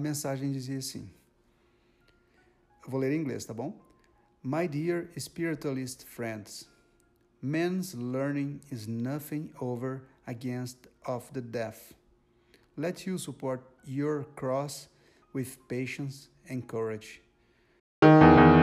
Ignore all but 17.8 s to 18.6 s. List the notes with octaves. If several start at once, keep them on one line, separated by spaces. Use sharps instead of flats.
D#3
E2
E2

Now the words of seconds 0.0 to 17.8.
mensagem dizia assim: Vou ler em inglês, tá bom? My dear spiritualist friends, man's learning is nothing over against of the deaf. Let you support your cross with patience and courage.